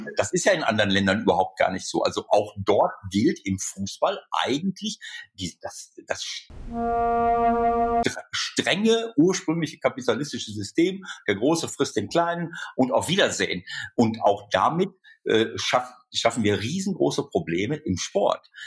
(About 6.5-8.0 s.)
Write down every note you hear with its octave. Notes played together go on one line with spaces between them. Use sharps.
A#3